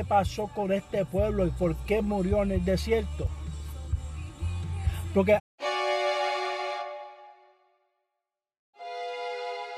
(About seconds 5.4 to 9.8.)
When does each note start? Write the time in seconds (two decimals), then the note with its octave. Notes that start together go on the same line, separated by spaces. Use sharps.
5.61 F#4 D5 F5 G#5
8.80 G#4 B4 F5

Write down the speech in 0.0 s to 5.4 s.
pasó con este pueblo y por qué murió en el desierto? Porque